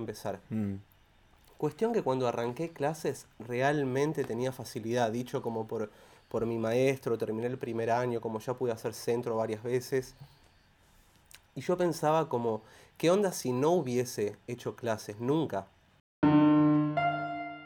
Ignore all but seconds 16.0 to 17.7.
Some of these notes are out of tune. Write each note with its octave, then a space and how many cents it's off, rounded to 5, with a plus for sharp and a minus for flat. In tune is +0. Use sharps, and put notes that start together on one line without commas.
D3 +40
F5 -15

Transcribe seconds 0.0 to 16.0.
empezar. Mm, Cuestión que cuando arranqué clases realmente tenía facilidad, dicho como por, por mi maestro, terminé el primer año, como ya pude hacer centro varias veces. Y yo pensaba como, ¿qué onda si no hubiese hecho clases? Nunca.